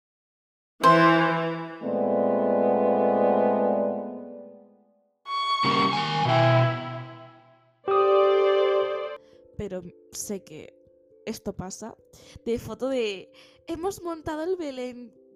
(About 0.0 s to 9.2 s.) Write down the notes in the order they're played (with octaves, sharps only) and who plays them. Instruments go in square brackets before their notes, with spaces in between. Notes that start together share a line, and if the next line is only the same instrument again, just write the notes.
[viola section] E3 [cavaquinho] C5
[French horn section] A#2 G#3 A3 B3 C4 D5
[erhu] C#6
[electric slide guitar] C#3 G3 A#3
D#3 G#5
[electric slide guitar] B2 G5 [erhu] E4
[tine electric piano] G4 D#6 [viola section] A4 C5 D5